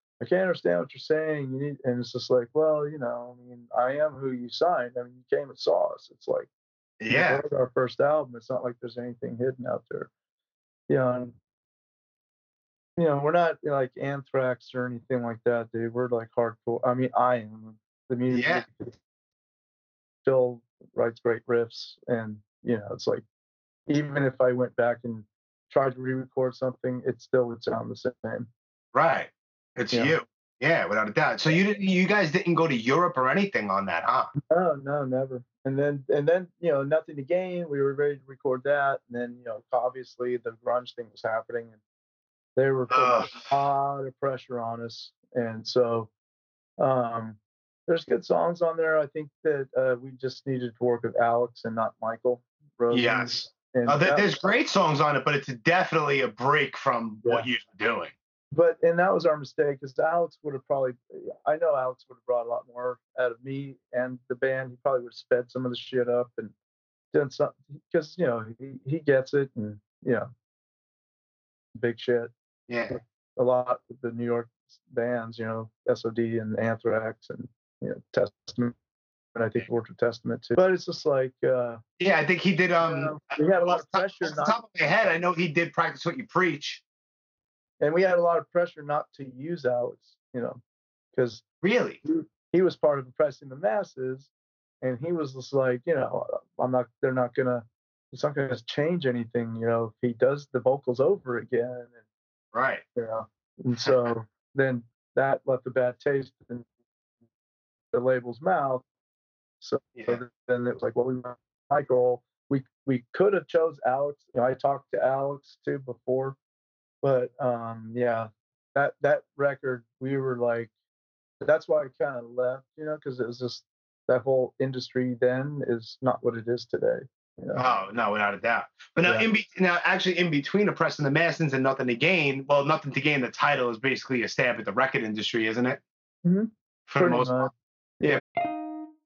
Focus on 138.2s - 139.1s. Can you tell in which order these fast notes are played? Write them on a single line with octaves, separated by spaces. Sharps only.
F5 D#5 D#4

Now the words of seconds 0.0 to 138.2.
I can't understand what you're saying. You need, and it's just like, well, you know, I mean, I am who you signed. I mean, you came and saw us. It's like, you know, Yeah. our first album. It's not like there's anything hidden out there. You know, and, you know, we're not eh, like Anthrax or anything like that, dude. We're like hardcore. I mean, I am. The music Yeah. still writes great riffs, and you know, it's like even if I went back and tried to re-record something, it still would sound the same. Right. It's Yeah. you. Yeah, without a doubt. So you didn't you guys didn't go to Europe or anything on that, huh? No, no, never. And then, and then, you know, nothing to gain. We were ready to record that, and then, you know, obviously the grunge thing was happening, and they were putting Ugh. a lot of pressure on us, and so Um, there's good songs on there. I think that uh, we just needed to work with Alex and not Michael. Rosen. Yes. Uh, there's great songs on it, but it's definitely a break from what you're doing. but and that was our mistake because Alex would have probably I know Alex would have brought a lot more out of me and the band. He probably would have sped some of the shit up and done something because you know he, he gets it and you know big shit. Yeah. A lot of the New York bands, you know, SOD and Anthrax and you know Testament. And I think he worked with Testament too. But it's just like uh Yeah, I think he did. Um, we had a lot of top- pressure off not top of my head, I know he did practice what you preach. and we had a lot of pressure not to use Alex, you know, because Really? he was part of oppressing the masses and he was just like you know i'm not they're not gonna it's not gonna change anything you know if he does the vocals over again and Right. Yeah. and so then that left a bad taste in the label's mouth so Yeah. then it was like well we want michael we we could have chose alex you know i talked to alex too before but um yeah that that record we were like that's why I kind of left, you know, because it was just that whole industry then is not what it is today. Oh no, without a doubt. But now, Yeah. in be- now, actually, in between oppressing the masses and nothing to gain. Well, nothing to gain. The title is basically a stab at the record industry, isn't it? Mhm. For the Pretty most part. much. Yeah, Yeah.